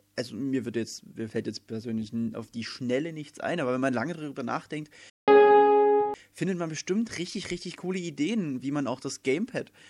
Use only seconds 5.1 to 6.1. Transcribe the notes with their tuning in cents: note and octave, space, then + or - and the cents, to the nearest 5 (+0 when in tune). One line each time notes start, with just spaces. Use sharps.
C#4 +5 G#4 +0